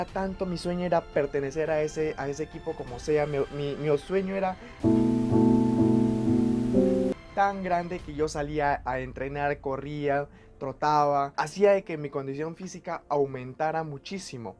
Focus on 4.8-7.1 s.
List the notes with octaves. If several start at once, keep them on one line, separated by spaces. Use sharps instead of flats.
B2 A3 E4
B2 A3 E4
B2 A3 E4
B2 A3 E4
G3 C4 F#4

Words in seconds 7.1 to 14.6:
tan grande que yo salía a entrenar, corría, trotaba, hacía de que mi condición física aumentara muchísimo.